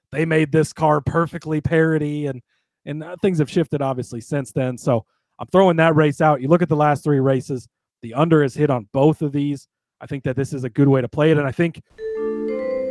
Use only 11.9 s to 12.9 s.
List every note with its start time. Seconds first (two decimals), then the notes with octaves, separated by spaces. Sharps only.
11.98 A4
12.15 A3 D4 F4
12.48 G3 C4 E4 C5
12.59 B4
12.71 C5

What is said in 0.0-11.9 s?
they made this car perfectly parity." And and uh, things have shifted obviously since then. So I'm throwing that race out. You look at the last three races, the under is hit on both of these. I think that this is a good way to play it, and I think